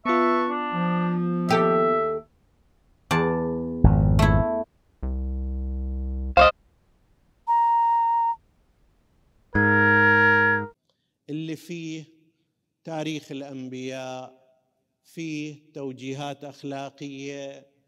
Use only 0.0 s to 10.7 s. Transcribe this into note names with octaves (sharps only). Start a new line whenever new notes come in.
B3 F4 B4 E5 A5 C#6
D4
F3
D#2 G4 A4 E5
E2 D5 A5
G#1 F2
A3 E4
C2
C#2 C5 C#5 D#5 F5
A#5
G#2 A#4 G#6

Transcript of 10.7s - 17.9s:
اللي فيه تاريخ الأنبياء فيه توجيهات أخلاقية